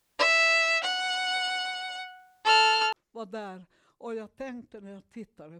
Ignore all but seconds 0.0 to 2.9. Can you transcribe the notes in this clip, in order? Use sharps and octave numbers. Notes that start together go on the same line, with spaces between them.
E5
F#5
A4 F6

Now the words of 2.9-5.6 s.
var där. Och jag tänkte när jag tittade